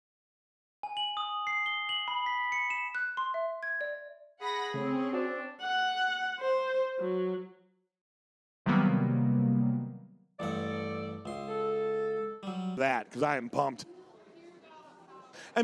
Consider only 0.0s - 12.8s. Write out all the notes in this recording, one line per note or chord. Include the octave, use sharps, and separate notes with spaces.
G#5
F#7
D#6
C7
G7
F#7
B5
B6
C#7
E7
F#6
C6
E5
G#6
D5
G#4 F#5 B5 A#6
C#3 A3 C4 C#4
D4 F#4 C5
F#5
C5
F#3
C3 D#3 F#3 G3 A#3 B3
A1 G2 A4 D5 F#5
C#2 C6
A4
F#3 G3